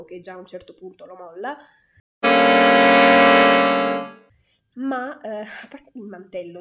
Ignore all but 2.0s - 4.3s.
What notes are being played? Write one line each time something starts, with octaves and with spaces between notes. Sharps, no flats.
D3 G3 A3 A#3 C#4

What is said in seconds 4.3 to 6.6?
ma eh, a parte il mantello